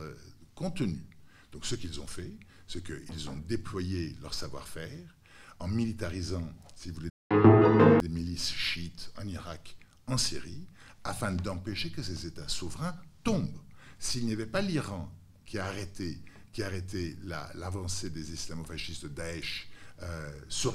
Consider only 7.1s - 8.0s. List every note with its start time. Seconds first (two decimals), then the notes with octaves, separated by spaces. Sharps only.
7.31 G#2 G#4
7.44 A2
7.62 G#4 B4 A#5
7.79 G#1 A#3 C5